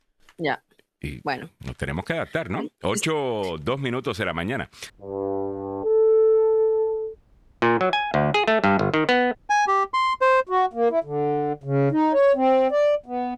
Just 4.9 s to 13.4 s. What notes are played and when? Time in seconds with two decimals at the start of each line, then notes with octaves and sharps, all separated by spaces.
5.01 G2
5.84 A4
7.62 A#2
7.81 F#3
7.93 G#5
8.14 D2
8.34 G#4
8.48 A3
8.64 G2
8.79 G1
8.94 D#3
9.09 B3
9.50 G#5
9.68 G4
9.94 C6
10.21 C5
10.49 F#4
10.74 A#3
10.91 E4
11.04 D3
11.64 C#3
11.92 D#4
12.13 C#5
12.35 C4
12.71 D5
13.06 B3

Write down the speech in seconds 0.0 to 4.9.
Ya. Y Bueno. nos tenemos que adaptar, ¿no? Ocho, dos minutos de la mañana.